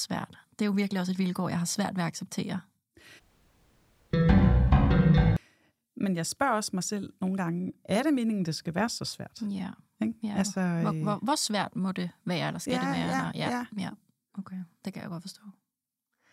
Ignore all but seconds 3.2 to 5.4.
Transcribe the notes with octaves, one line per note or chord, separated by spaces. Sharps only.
E3
G#1 F#2 A#2 G3
B1
F#1 C#2 C3
D#3 E3 F#3
G#1 E3